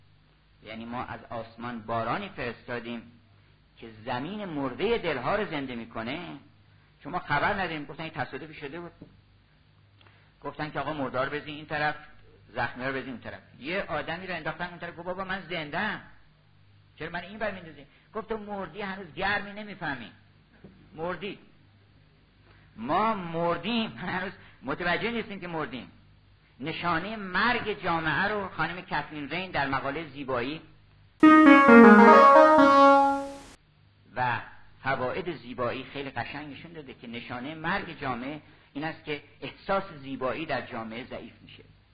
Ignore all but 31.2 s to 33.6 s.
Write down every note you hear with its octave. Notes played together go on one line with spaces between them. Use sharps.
D#4
C#4
A#3
G#3
A#3
D#4
C#4
D#4
C#4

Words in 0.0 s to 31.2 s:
یعنی ما از آسمان بارانی فرستادیم که زمین مرده دلها رو زنده می‌کنه. شما خبر نداریم گفتن این تصادفی شده بود. گفتن که آقا مردار بزین این طرف زخمی رو بزین اون طرف. یه آدمی رو انداختن اون طرف. گفت بابا من زنده چرا من این بر میندازی گفت تو مردی هنوز گرمی نمی‌فهمی. مردی. ما مردیم هنوز متوجه نیستیم که مردیم. نشانه مرگ جامعه رو خانم کتلین رین در مقاله زیبایی